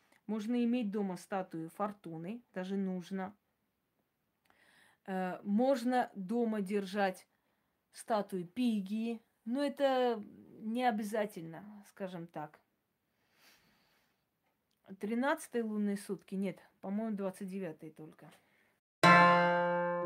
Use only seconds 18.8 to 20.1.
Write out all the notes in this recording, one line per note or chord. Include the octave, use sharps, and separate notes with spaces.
F3